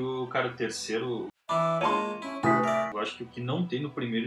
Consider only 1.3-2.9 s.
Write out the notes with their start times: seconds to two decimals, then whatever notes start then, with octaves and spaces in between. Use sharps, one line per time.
1.49 E3 D4 E5 B5 D6
1.81 G#3 A#3 F4 C#5 A5 C6 D#7
2.22 C#4 E4
2.43 A2 C3 F#4 B4 G#5 D#6 B6
2.64 A#4 D5 E5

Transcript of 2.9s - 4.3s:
eu acho que o que não tem no primeiro